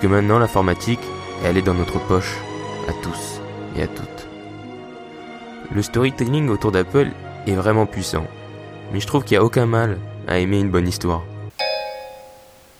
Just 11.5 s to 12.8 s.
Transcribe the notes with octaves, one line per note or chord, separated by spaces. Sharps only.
C5 C#5 D#5 F#5 G#5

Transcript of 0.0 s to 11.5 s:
maintenant l'informatique, elle est dans notre poche, à tous et à toutes. Le storytelling autour d'Apple est vraiment puissant, mais je trouve qu'il n'y a aucun mal à aimer une bonne histoire,